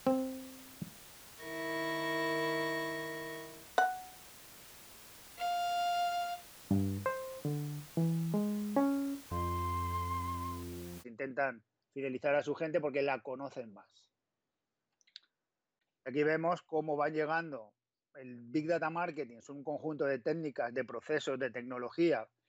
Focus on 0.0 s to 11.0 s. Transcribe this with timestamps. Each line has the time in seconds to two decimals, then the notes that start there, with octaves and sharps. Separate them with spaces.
0.07 C4
1.42 D#3 E4 A#4 C#6 A#6
3.78 F#5
5.38 F5
6.71 G2
7.06 C5
7.45 D3
7.97 E3
8.34 G#3
8.76 C#4
9.31 F2 C6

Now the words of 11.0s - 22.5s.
intentan fidelizar a su gente porque la conocen más. Aquí vemos cómo va llegando el Big Data Marketing, es un conjunto de técnicas, de procesos, de tecnología